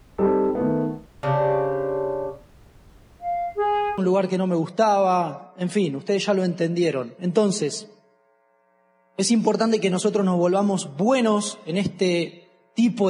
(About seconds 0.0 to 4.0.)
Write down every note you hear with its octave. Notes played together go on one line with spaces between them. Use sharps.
G3 C4 D#4 G4 A4
D#3 A3 B3
C#3 D4 G4 C5
F5
G#4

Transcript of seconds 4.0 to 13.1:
un lugar que no me gustaba. En fin, ustedes ya lo entendieron. Entonces, es importante que nosotros nos volvamos buenos en este tipo